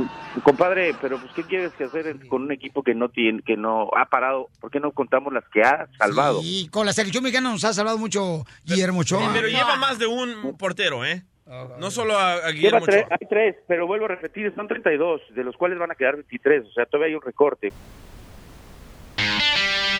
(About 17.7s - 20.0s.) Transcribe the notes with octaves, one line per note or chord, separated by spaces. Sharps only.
G#2
D4
G3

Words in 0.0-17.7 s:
compadre, pero pues qué quieres que hacer con un equipo que no tiene que no ha parado? ¿Por qué no contamos las que ha salvado? Y con la selección mexicana nos ha salvado mucho Guillermo Ochoa. Pero lleva más de un portero, ¿eh? No solo a, a Lleva Guillermo tres, Ochoa. hay tres, pero vuelvo a repetir, son 32, de los cuales van a quedar 23, o sea, todavía hay un recorte.